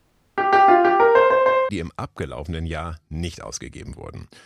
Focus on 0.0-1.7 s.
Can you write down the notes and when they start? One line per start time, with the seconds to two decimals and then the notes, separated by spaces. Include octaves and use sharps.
0.38 G4
0.53 G4
0.68 F4
0.84 G4
1.00 A#4
1.15 C5
1.30 C5
1.46 C5